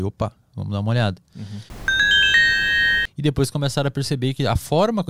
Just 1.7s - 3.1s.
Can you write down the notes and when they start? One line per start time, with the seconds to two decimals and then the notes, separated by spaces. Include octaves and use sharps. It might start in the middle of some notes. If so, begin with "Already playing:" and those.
1.88 G6
2.00 G#6
2.11 G7
2.23 E7
2.34 A#6